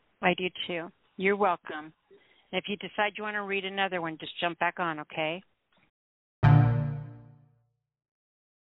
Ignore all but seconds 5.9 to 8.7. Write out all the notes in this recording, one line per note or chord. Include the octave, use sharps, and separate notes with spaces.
A#1 A#2 D3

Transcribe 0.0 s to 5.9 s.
I do too. You're welcome. If you decide you want to read another one, just jump back on, okay?